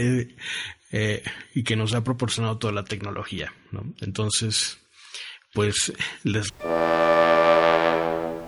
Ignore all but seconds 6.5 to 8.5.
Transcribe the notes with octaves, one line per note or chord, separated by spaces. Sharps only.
E2 D5